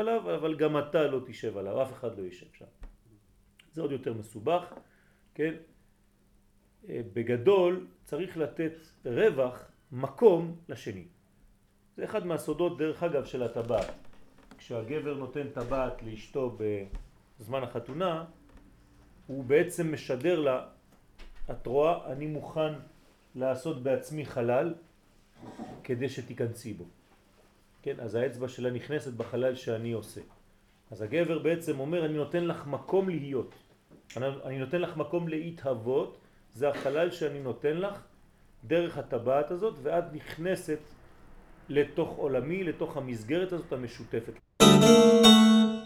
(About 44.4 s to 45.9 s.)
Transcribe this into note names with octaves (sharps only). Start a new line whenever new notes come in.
D2 G3 A4 E5 D#6
A3 A#3
A3 F#5 C#6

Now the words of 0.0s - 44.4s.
עליו, אבל גם אתה לא תשב עליו, אף אחד לא יישב שם. זה עוד יותר מסובך, כן? אה, בגדול צריך לתת רווח, מקום לשני. זה אחד מהסודות, דרך אגב, של הטבעת. כשהגבר נותן טבעת לאשתו בזמן החתונה, הוא בעצם משדר לה, את רואה, אני מוכן לעשות בעצמי חלל כדי שתיכנסי בו. כן, אז האצבע שלה נכנסת בחלל שאני עושה. אז הגבר בעצם אומר, אני נותן לך מקום להיות. אני, אני נותן לך מקום להתהוות, זה החלל שאני נותן לך דרך הטבעת הזאת, ואת נכנסת לתוך עולמי, לתוך המסגרת הזאת המשותפת